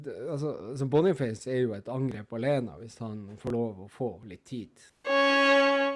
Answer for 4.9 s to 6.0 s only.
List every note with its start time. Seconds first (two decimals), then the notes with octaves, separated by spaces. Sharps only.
5.08 C#4 C#5